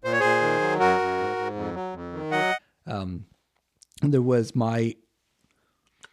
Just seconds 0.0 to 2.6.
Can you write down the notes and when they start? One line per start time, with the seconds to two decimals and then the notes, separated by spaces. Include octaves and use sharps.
0.04 A#2 C5
0.12 C#5
0.20 A#2 G#4 C5
0.42 D#3
0.61 F#3
0.80 F#2 F#4 A#4
0.99 F#2
1.18 G#2
1.37 G#2
1.55 F2
1.75 F#3
1.94 F2
2.13 D#3
2.31 F#3 D#5 F#5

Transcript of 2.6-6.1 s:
um there was my